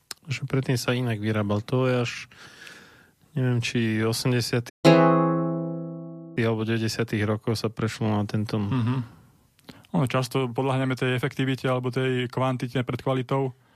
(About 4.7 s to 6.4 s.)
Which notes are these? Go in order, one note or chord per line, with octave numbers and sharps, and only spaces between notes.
E3 C4 G#4 C#5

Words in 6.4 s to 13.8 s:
alebo 90. rokov sa prešlo na tento... Mm-hmm. No, často podľahneme tej efektivite alebo tej kvantite pred kvalitou